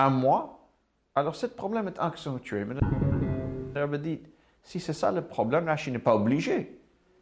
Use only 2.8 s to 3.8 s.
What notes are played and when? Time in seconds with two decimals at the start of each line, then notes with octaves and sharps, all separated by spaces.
2.82 F#2
2.91 C3
3.01 C#3
3.11 F2
3.21 C3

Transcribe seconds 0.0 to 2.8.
à moi alors, ce problème est accentué. Mais